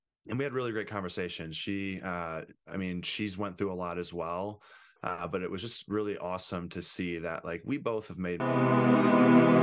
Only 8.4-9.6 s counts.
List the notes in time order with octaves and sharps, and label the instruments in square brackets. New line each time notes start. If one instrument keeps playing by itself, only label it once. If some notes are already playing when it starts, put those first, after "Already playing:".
Already playing: [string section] C3 E3 G#3 B3
D#4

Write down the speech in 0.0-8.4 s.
and we had really great conversations. She, uh, I mean, she's went through a lot as well. Uh, but it was just really awesome to see that like we both have made